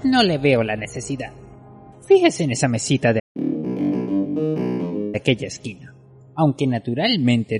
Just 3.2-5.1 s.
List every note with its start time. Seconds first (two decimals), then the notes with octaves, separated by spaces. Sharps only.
3.35 D1
3.51 D#2
3.63 B1
3.76 G1
3.92 B1
4.07 G2
4.21 G1
4.35 D#3
4.56 B1
4.79 F2
4.92 G#2